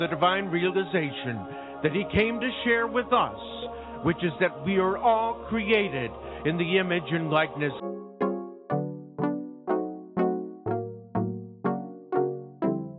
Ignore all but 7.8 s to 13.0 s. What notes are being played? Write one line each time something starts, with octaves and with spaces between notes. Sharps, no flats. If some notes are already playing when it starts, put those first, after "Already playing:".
Already playing: G3 C4 F4 G#4 C#5
G3 C4 F4 G#4 C#5
D3 F#3 B3 D4
D3 F#3 B3 D4
F#3 A3 C4 D#4 F#4
F#3 A3 C4 D#4 F#4
A2 F#3 A#3
A2 F#3 A#3
C#3 F#3 A#3 D4 F#4
C#3 F#3 A#3 D4 F#4
F2 D3 G3 C4 E4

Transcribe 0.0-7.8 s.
the divine realization that he came to share with us, which is that we are all created in the image and likeness